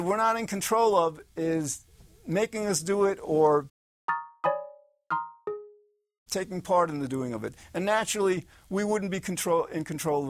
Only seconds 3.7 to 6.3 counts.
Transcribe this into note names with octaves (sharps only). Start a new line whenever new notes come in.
A#5 C#6 D#6 F6 A6
C#5 D5 G#5 B5 D#6
A#5 C6 D#6 F6
G#4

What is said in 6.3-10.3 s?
taking part in the doing of it. And naturally, we wouldn't be control, in control